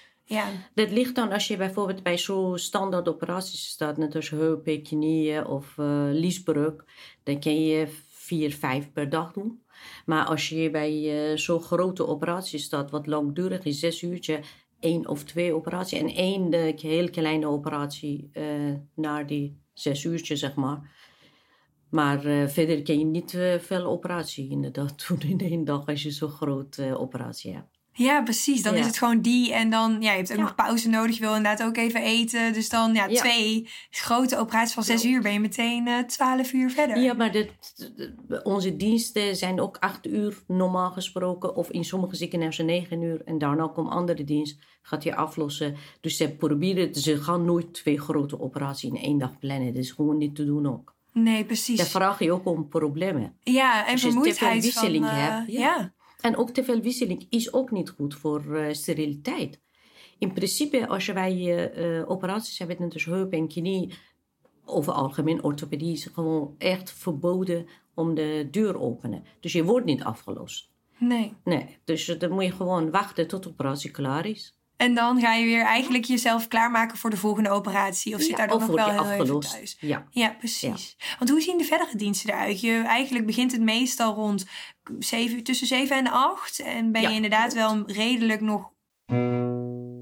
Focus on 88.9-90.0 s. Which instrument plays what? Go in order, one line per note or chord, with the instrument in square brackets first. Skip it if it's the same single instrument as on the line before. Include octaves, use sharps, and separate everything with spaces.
[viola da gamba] B2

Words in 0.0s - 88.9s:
Ja. Dat ligt dan als je bijvoorbeeld bij zo'n standaard operaties staat, net als heupen, knieën of uh, liesbrug, dan kan je vier, vijf per dag doen. Maar als je bij uh, zo'n grote operaties staat, wat langdurig is, zes uurtje, één of twee operaties. En één de heel kleine operatie uh, naar die zes uurtjes, zeg maar. Maar uh, verder kan je niet uh, veel operatie inderdaad doen in één dag als je zo'n grote operatie hebt. Ja, precies. Dan is het gewoon die. En dan, ja, je hebt ook nog pauze nodig. Je wil inderdaad ook even eten. Dus dan, ja, twee grote operaties van zes uur ben je meteen uh, twaalf uur verder. Ja, maar dit, onze diensten zijn ook acht uur normaal gesproken. Of in sommige ziekenhuizen negen uur. En daarna komt andere dienst, gaat je aflossen. Dus ze proberen, ze gaan nooit twee grote operaties in één dag plannen. Dat is gewoon niet te doen ook. Nee, precies. Daar vraag je ook om problemen. Ja, en dus vermoeidheid. Als je wisseling van, uh, hebt. ja. En ook te veel wisseling is ook niet goed voor uh, steriliteit. In principe, als wij uh, operaties hebben, dus heup en knie, over algemeen orthopedie, is gewoon echt verboden om de deur openen. Dus je wordt niet afgelost. Nee. Nee, dus dan moet je gewoon wachten tot de operatie klaar is. En dan ga je weer eigenlijk jezelf klaarmaken voor de volgende operatie. Of zit daar dan nog wel heel even thuis? Ja, ja precies. Want hoe zien de verdere diensten eruit? Je, eigenlijk begint het meestal rond zeven, tussen 7 en 8. En ben je inderdaad wel redelijk nog